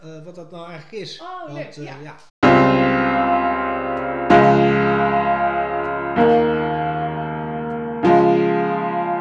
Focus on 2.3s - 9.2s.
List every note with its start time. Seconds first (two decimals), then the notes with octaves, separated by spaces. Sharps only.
2.43 C#2 C#3 G3 C4 F4
4.30 C#2 C#3 F3 G#3
6.16 D#2 D#3 A#3
8.03 C#3 F3 G#3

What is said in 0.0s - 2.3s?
uh, wat dat nou eigenlijk is. Oh, Want leuk, ja. ja.